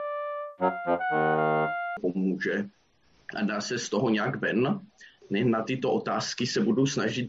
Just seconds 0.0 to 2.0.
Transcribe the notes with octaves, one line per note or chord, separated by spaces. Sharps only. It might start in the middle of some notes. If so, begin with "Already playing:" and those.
Already playing: D5
F#2 F#3 F5
F2 F3
F#5
D#2 D#3
F5